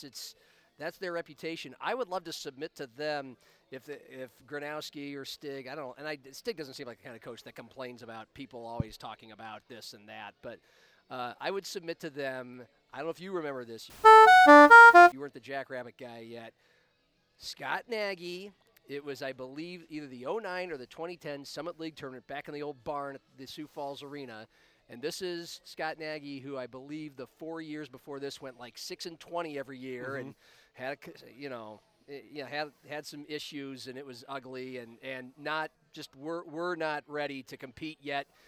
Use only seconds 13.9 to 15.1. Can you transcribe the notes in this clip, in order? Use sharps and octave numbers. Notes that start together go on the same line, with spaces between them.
A4
F#5
D4
A#4
F4